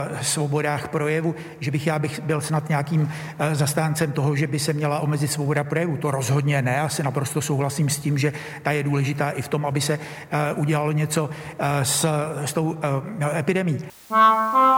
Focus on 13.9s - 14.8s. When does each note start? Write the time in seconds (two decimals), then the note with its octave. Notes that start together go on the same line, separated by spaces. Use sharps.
14.13 A3
14.54 C4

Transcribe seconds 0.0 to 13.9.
svobodách projevu, že bych já bych byl snad nějakým zastáncem toho, že by se měla omezit svoboda projevu. To rozhodně ne. Asi naprosto souhlasím s tím, že ta je důležitá i v tom, aby se eh, udělalo něco eh, s, s tou eh, epidemí.